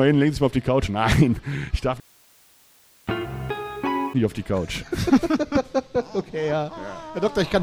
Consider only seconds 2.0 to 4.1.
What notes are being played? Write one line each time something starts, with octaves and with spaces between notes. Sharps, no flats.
A2 A3 F4
C2
G#4
C#4 F#4 G#5 A5 B5